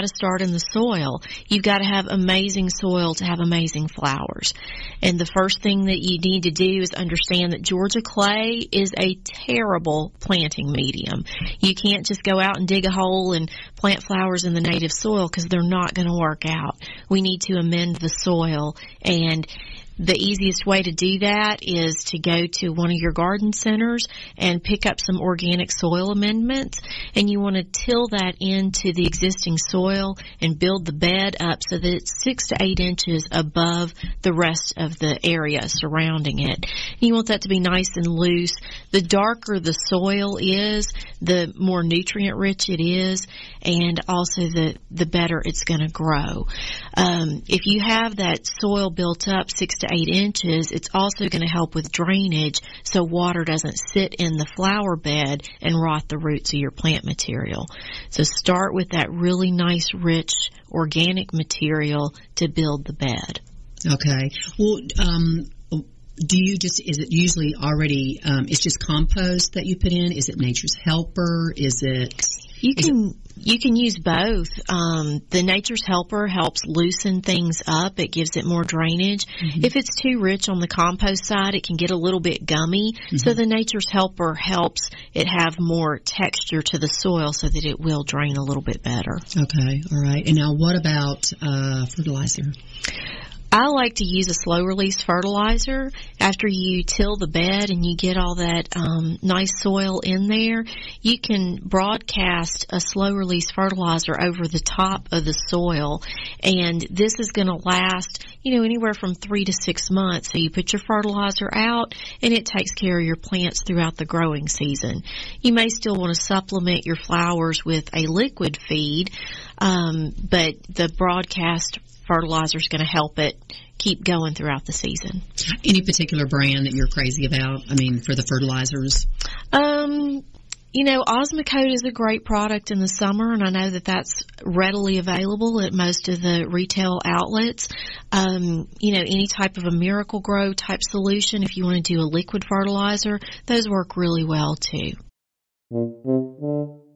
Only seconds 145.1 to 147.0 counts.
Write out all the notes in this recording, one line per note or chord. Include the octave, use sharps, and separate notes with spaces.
A#2
C3
D3